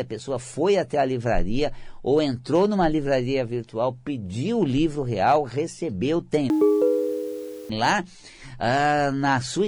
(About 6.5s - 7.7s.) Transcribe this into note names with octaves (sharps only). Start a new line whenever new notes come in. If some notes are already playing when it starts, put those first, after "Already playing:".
Already playing: D#4
G#4
B4